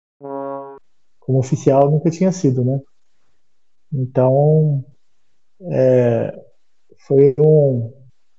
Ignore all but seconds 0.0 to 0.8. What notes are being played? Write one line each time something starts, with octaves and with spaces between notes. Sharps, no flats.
C#3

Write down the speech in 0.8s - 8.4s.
Como oficial, nunca tinha sido, né? Então, é, foi um,